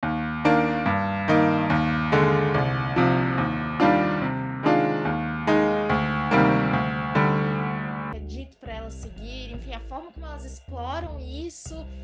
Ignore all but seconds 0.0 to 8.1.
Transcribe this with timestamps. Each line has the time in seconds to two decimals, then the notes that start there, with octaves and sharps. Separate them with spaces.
0.03 D#2
0.44 D#3 A#3 D4
0.86 G2
1.28 D#3 A#3 D#4
1.70 D#2
2.12 D3 G#3
2.54 C2
2.96 C3 F3
3.38 D#2
3.80 D#3 G3 D4 F4
4.22 C3
4.63 D#3 G#3 D4 F4
5.05 D#2
5.47 D#3 G#3 D#4
5.89 D2
6.31 C3 D#3 G3 A#3
6.73 D2
7.15 D3 G3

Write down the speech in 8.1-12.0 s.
é dito para ela seguir, enfim, a forma como elas exploram isso,